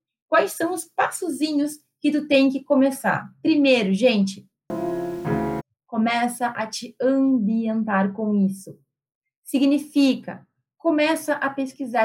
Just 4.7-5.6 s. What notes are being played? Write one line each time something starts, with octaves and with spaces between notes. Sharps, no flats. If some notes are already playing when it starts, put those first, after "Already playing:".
Already playing: C#3 F3 G#3 C4 E4
D2 C#3 E3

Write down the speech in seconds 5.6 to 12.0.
começa a te ambientar com isso. Significa, começa a pesquisar.